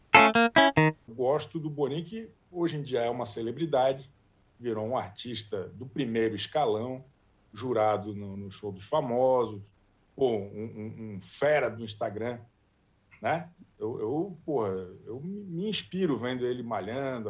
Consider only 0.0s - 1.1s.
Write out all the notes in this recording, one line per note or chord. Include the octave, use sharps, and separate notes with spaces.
A3 C#4 F4 A4
A#3
C#4 E4
D#3